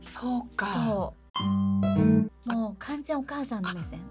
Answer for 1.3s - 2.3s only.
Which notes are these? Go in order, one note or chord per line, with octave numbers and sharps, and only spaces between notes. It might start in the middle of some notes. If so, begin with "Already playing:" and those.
G2 C6
E5
D#3 A3